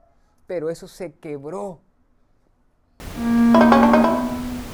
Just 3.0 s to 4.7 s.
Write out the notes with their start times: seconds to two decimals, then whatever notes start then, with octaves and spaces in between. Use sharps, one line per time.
3.18 A#3
3.54 E4
3.61 D#4
3.72 C#4
3.83 D4
3.93 D#4
4.04 B3 E4